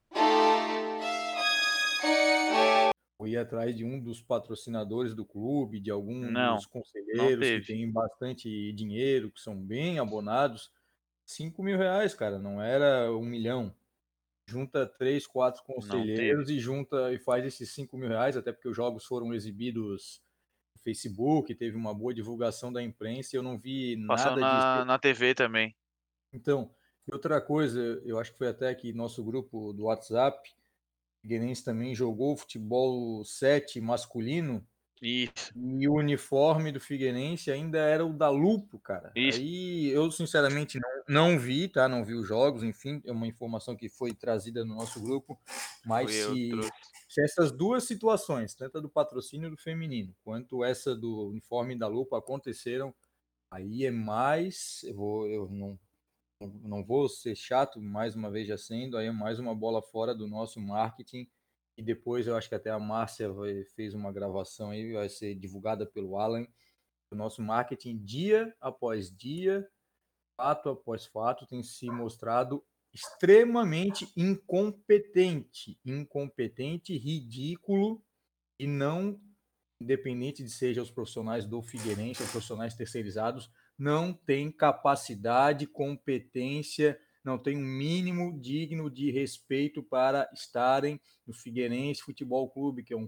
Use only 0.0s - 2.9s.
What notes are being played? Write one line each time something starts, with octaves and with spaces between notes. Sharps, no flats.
A3 D#4 F4 G4 A4
E5 F5
D#6 G#6
D#4 D5 F#5 C#7
A3 G4 C#5 G#5 A5